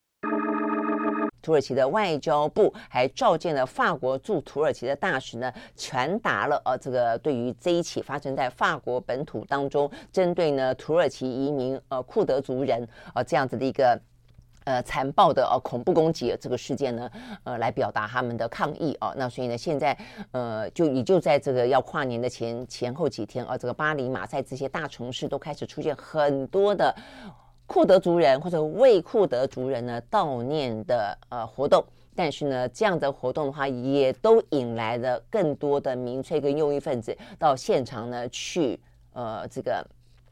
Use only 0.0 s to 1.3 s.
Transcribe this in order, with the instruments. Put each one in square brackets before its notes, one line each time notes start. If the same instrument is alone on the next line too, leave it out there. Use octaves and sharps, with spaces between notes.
[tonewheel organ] A3 D4 D#4 G#4